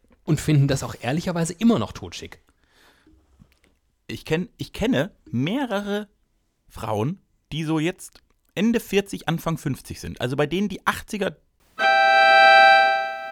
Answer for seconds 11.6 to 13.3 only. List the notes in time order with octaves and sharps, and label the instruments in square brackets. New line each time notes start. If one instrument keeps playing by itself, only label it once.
[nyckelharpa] E5 G5